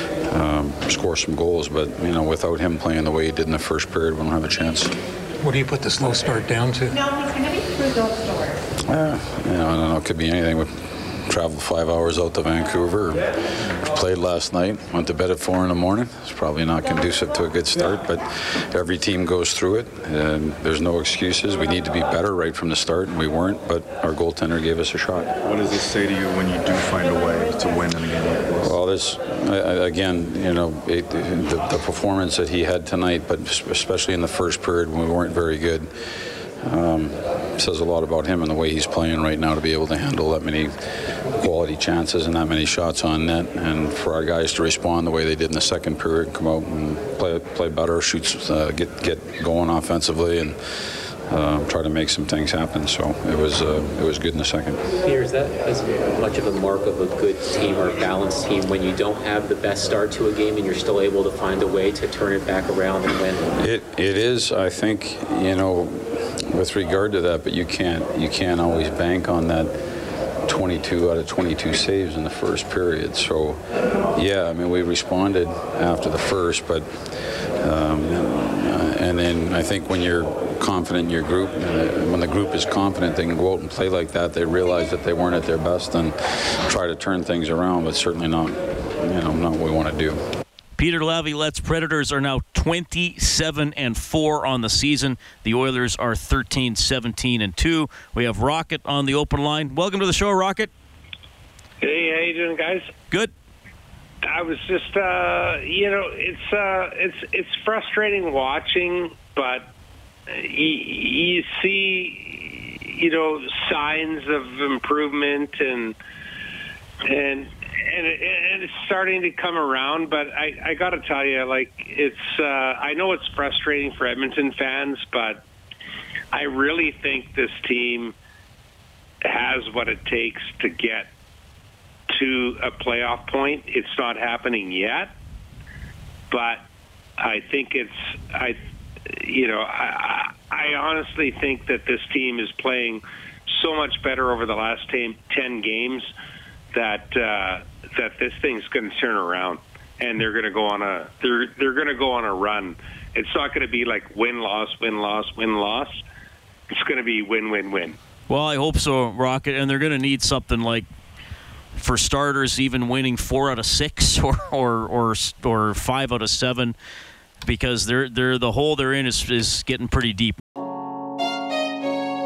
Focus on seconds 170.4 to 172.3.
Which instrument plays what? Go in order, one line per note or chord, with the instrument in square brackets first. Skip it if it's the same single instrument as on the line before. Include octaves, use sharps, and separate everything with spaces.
[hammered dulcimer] C#3 F#3 A3
[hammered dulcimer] C#3 F#3 A3 [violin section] F5
[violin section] D#5
[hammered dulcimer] C#3 F#3 A3 [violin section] C#5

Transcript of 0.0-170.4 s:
um, score some goals. But you know, without him playing the way he did in the first period, we don't have a chance. What do you put the slow start down to? Yeah, you know, I don't know. It could be anything. Traveled five hours out to Vancouver. Played last night. Went to bed at four in the morning. It's probably not conducive to a good start, but every team goes through it, and there's no excuses. We need to be better right from the start, and we weren't. But our goaltender gave us a shot. What does this say to you when you do find a way to win in a game like this? Well, this again, you know, it, the, the performance that he had tonight, but especially in the first period when we weren't very good, um, says a lot about him and the way he's playing right now to be able to handle that many quality chances and that many shots on net, and for our guys to respond the way they did in the second period, come out and play play better, shoots, uh, get get going offensively, and. Uh, try to make some things happen. So it was uh, it was good in the second. Peter, is that as much of a mark of a good team or a balanced team when you don't have the best start to a game and you're still able to find a way to turn it back around and win? It it is, I think, you know, with regard to that, but you can't you can't always bank on that 22 out of 22 saves in the first period. So, yeah, I mean, we responded after the first, but um, uh, and then I think when you're confident in your group, uh, when the group is confident, they can go out and play like that. They realize that they weren't at their best and try to turn things around, but certainly not, you know, not what we want to do. Peter Laviolette's Predators are now 27 and 4 on the season. The Oilers are 13, 17 and 2. We have Rocket on the open line. Welcome to the show, Rocket. Hey, how you doing, guys? Good. I was just, uh, you know, it's uh, it's it's frustrating watching, but you, you see, you know, signs of improvement and and and, and it's starting to come around. But I, I got to tell you, like, it's uh, I know it's frustrating for Edmonton fans, but I really think this team has what it takes to get to a playoff point. It's not happening yet, but I think it's I, you know, I, I honestly think that this team is playing so much better over the last 10, 10 games that uh, that this thing's going to turn around and they're going to go on a they're they're going to go on a run. It's not going to be like win loss win loss win loss. It's going to be win win win. Well, I hope so, Rocket. And they're going to need something like, for starters, even winning four out of six or or or, or five out of seven, because they're they're the hole they're in is is getting pretty deep.